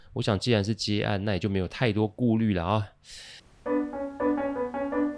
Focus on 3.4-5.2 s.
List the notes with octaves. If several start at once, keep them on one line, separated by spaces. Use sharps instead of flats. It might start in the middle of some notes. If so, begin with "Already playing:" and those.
B3 D4
C#4
B3 D4
C#4
B3
C#4
B3 D4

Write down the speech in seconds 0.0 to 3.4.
我想既然是接案，那也就没有太多顾虑了啊。